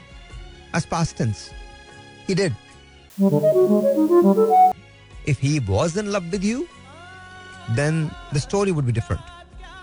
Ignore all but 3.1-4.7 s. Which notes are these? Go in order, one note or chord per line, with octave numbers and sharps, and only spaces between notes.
G3
D3
D#5
F#4
G#3
C#5
D#4
F4
G3
A4
F#5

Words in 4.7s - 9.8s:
If he was in love with you, then the story would be different.